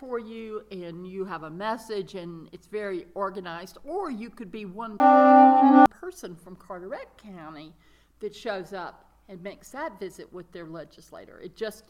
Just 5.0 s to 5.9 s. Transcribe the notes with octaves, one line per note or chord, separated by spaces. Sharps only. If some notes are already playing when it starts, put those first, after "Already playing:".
Already playing: C4 D4
C4
C#4
C4 D4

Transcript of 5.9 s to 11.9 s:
person from Carteret County that shows up and makes that visit with their legislator. It just